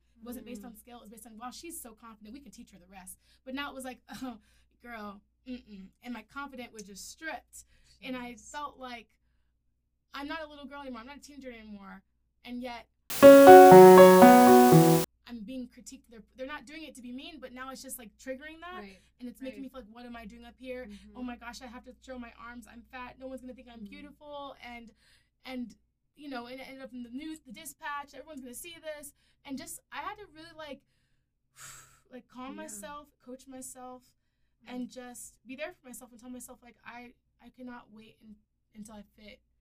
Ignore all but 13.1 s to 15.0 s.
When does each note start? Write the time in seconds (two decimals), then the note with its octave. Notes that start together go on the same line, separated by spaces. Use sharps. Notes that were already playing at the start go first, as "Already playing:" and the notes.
13.22 C#4
13.47 F#4
13.71 F#3
13.98 C#5
14.22 B3
14.47 F#4
14.72 E3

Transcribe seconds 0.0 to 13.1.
It wasn't based Mm. on skill. It was based on, wow, she's so confident. We can teach her the rest. But now it was like, oh, girl, mm-mm. And my confidence was just stripped and I felt like I'm not a little girl anymore. I'm not a teenager anymore, and yet